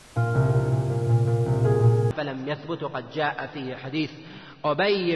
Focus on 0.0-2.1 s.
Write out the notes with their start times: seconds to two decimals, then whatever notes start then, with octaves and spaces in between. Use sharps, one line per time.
0.16 A#2 F4
0.34 C2
0.53 C2
0.72 A#2
0.90 A#2
1.09 A#2
1.27 A#2
1.46 C2
1.64 A#2 G#4
1.83 A#2